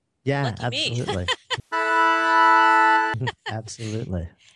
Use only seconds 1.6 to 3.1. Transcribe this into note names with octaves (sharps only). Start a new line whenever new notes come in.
E4 A4 A5 B5 F#6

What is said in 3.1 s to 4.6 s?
absolutely.